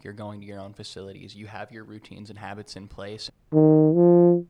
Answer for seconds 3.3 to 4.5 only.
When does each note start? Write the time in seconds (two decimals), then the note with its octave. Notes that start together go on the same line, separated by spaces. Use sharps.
3.54 D#3
3.94 F3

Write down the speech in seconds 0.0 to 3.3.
You're going to your own facilities. You have your routines and habits in place.